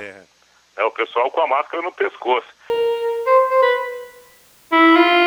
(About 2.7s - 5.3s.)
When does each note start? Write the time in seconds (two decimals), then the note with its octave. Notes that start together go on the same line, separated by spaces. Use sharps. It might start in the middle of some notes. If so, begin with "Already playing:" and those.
Already playing: A#4
3.26 C5
3.51 C5
3.62 B4
4.72 E4
4.96 F4